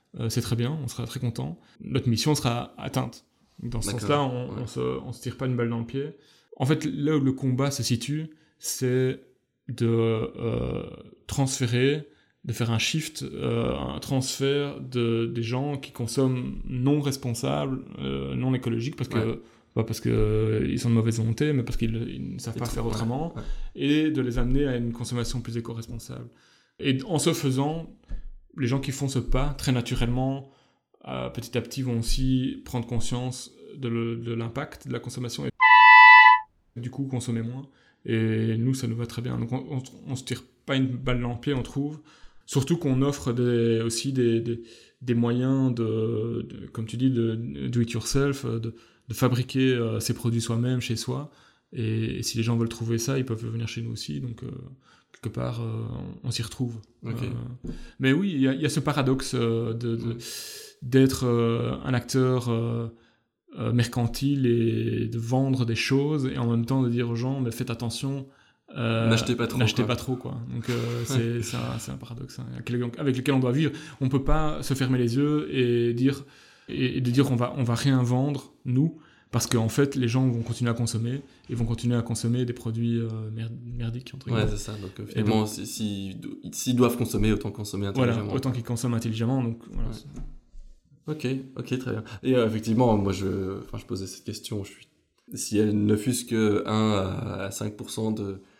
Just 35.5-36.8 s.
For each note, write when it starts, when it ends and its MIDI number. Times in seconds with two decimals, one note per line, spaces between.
35.60 36.35 81
35.60 36.35 83